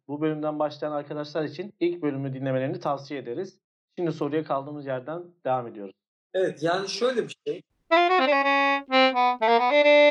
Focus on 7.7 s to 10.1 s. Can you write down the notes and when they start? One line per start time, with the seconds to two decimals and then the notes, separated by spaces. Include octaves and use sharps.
7.91 E4
7.96 F4
8.09 F#4
8.20 C4
8.27 D4
8.32 C#4
8.43 C#4
8.90 C4
9.14 B3
9.42 A3
9.48 A#3
9.59 B3
9.71 D4
9.83 D4